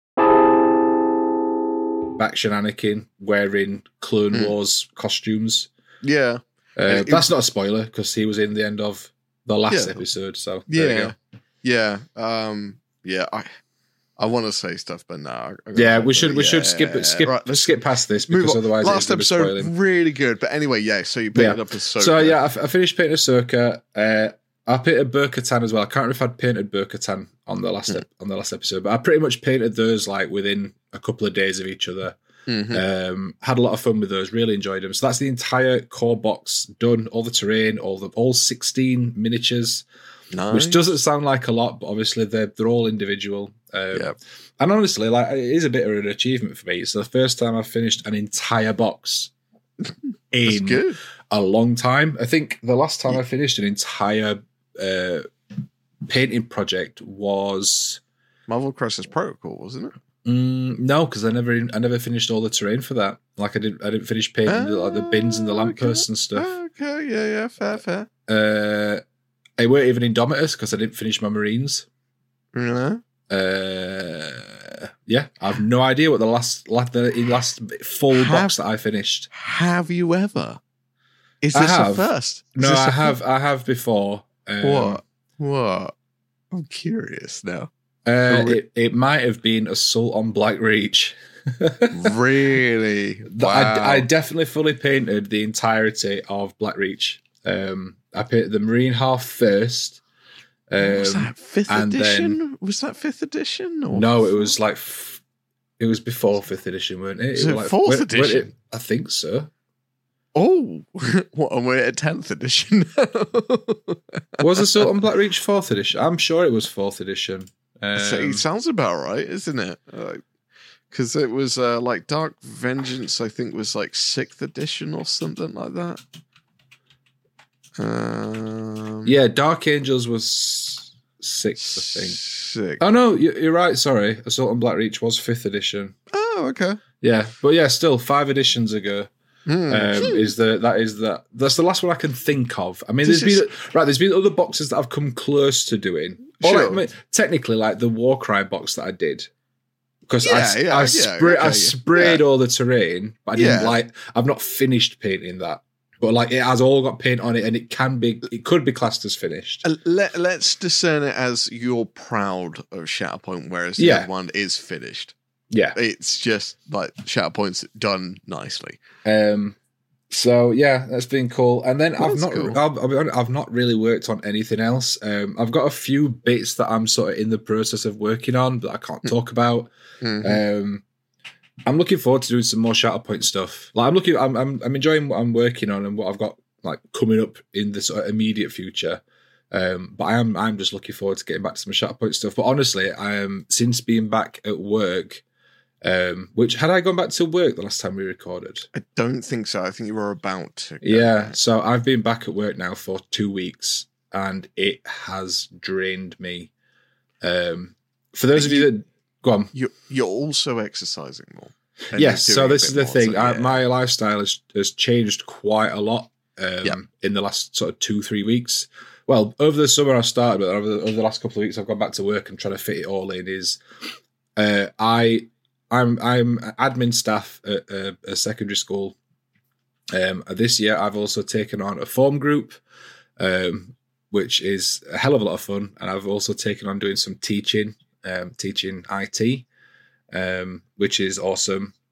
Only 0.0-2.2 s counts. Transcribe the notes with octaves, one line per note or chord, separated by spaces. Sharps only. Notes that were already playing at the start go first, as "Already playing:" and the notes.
C4 E4 G4 G#4 A5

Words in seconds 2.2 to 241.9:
action Anakin wearing Clone Mm. Wars costumes. yeah, Uh, that's not a spoiler because he was in the end of the last Yeah. episode. So there you yeah, go. yeah, um, yeah. I I want to say stuff, but no. Yeah, we should we yeah, should skip it. Skip right, let's skip past this move because on. otherwise Last it's gonna be episode, really good. But anyway, yeah. So you painted Yeah. up as so. So yeah, I, f- I finished painting Ahsoka. Uh, I painted Bo-Katan as well. I can't remember if I'd painted Bo-Katan on the last ep- on the last episode, but I pretty much painted those like within a couple of days of each other. Mhm. Um, had a lot of fun with those. Really enjoyed them. So that's the entire core box done. All the terrain, all the all sixteen miniatures, nice. which doesn't sound like a lot, but obviously they're they're all individual. Um, Yep. And honestly, like it is a bit of an achievement for me. It's the first time I've finished an entire box in good. a long time. I think the last time I finished an entire uh, painting project was Marvel Crisis Protocol, wasn't it? mm, no, because I never I never finished all the terrain for that. Like I didn't I didn't finish painting the, like the bins and the Ah, lampposts okay. and stuff. Okay, yeah, yeah, fair, fair. Uh, I weren't even Indomitus because I didn't finish my Marines. Know? Uh, yeah, I have no idea what the last like the last full Have- box that I finished. Have you ever? Is I this a first? Is No, I have I have before. Um, What? What? I'm curious now. Uh, it, it might have been Assault on Black Reach. really? Wow. I, I definitely fully painted the entirety of Black Reach. Um, I painted the Marine half first. Um, was that fifth and edition? was that fifth edition? Or no, it was like f- it was before fifth edition, weren't it? Was it like, fourth weren't- weren't edition? it- I think so. Oh, what? And we're at tenth edition. Was Assault on Black Reach fourth edition? I'm sure it was fourth edition. Um, it sounds about right, isn't it? Because it was uh, like Dark Vengeance, I think, was like sixth edition or something like that. Um, yeah, Dark Angels was six, I think. Six. Oh no, you- you're right. Sorry, Assault on Black Reach was fifth edition. Oh, okay. Yeah, but yeah, still five editions ago Hmm. um, is the that is that that's the last one I can think of. I mean, This there's is- been right. There's been other boxes that I've come close to doing. Or Sure. like, I mean, technically, like the Warcry box that I did. Because I, Yeah, s- yeah, I, yeah, spray, okay, I yeah. sprayed all the terrain, but I didn't Yeah. like. I've not finished painting that, but like it has all got paint on it, and it can be, it could be classed as finished. Uh, Let, let's discern it as you're proud of Shatterpoint, whereas the Yeah. other one is finished. Yeah, It's just like Shatterpoint's done nicely. Um, so yeah, that's been cool. And then I've not, cool. I'll, I'll be honest, I've not really worked on anything else. Um, I've got a few bits that I'm sort of in the process of working on but I can't Hmm. talk about. Mhm. Um, I'm looking forward to doing some more Shatterpoint stuff. Like I'm looking, I'm, I'm, I'm enjoying what I'm working on and what I've got like coming up in the sort of immediate future. Um, but I am, I'm just looking forward to getting back to some Shatterpoint stuff. But honestly, I am since being back at work. Um, which had I gone back to work the last time we recorded? I don't think so. I think you were about to. go Yeah, so I've been back at work now for two weeks, and it has drained me. Um, for those of you that go on, You're, you're also exercising more. yes. So this is the more, thing. so I, my lifestyle has has changed quite a lot um, Yeah. in the last sort of two three weeks. Well, over the summer I started, but over the, over the last couple of weeks I've gone back to work and trying to fit it all in. Is uh, I I'm I'm admin staff at a, a secondary school. Um, this year I've also taken on a form group, um, which is a hell of a lot of fun, and I've also taken on doing some teaching, um, teaching IT, um, which is awesome.